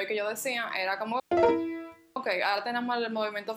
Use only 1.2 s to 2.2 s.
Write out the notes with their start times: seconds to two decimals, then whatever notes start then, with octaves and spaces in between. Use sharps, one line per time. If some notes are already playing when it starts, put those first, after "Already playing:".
1.31 F4
1.37 E5
1.43 A#4
1.48 E4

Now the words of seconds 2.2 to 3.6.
ok, ahora tenemos el movimiento